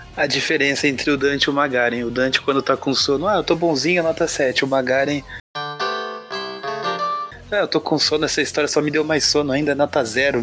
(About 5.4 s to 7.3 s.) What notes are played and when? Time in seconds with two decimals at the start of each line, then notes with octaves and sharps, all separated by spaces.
5.55 D3 G5
5.80 A3 B3 G4 B4 C5 G5
6.31 C2 E4 E5 C6
6.63 C#3 A3
6.83 F3 D4 G4 A#4
6.99 D5 D6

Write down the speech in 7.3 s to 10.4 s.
ah, eu tô com sono, essa história só me deu mais sono ainda, nota 0